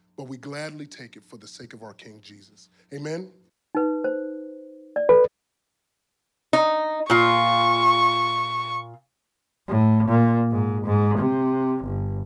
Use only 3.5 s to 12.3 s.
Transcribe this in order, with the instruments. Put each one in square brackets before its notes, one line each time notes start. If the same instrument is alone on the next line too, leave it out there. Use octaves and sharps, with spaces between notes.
[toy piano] D#4 B4
C5
D5
[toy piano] A4 [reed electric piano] B4
[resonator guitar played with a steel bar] D#4
[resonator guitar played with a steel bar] A#2 F4 [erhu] C#6
[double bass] A2
A#2
G#2
G#2
C3
G1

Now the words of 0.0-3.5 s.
but we gladly take it for the sake of our King Jesus. Amen?